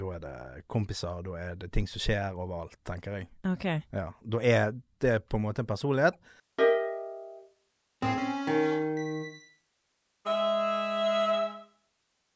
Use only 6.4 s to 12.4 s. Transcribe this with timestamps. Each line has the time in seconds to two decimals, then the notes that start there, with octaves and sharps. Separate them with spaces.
6.58 G4 A#4 D#5 E5
8.02 A2 C4 G#4
8.18 C#4
8.47 D#3
8.97 B6
10.25 G#3 E5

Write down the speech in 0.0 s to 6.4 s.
Da er det kompiser, da er det ting som skjer overalt, tenker jeg. Okay. Ja, Da er det på en måte en personlighet,